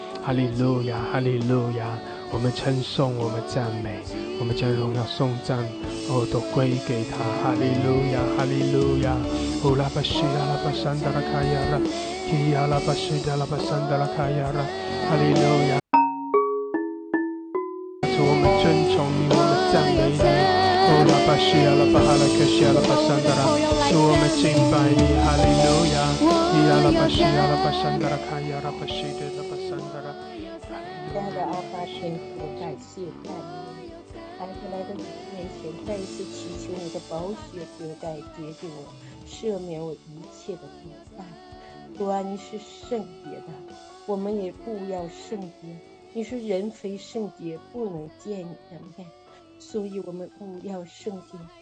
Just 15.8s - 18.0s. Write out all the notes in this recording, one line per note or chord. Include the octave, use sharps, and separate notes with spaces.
C#4 A#5
G#4
E4
E4
F#4